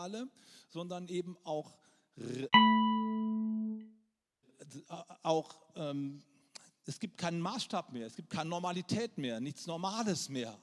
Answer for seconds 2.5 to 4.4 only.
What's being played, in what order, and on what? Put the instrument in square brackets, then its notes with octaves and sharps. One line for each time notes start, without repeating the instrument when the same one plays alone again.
[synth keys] A3 [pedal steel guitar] B5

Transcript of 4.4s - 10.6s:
auch ähm, es gibt keinen Maßstab mehr, es gibt keine Normalität mehr, nichts Normales mehr.